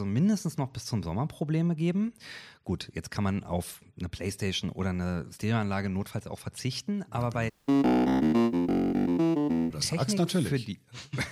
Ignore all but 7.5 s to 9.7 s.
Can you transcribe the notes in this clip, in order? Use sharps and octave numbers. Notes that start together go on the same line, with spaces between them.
C#3
B1
C2
D#2
A#2
F2
F#1
G1
F2
E3
D3
E2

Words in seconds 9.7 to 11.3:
Technik für die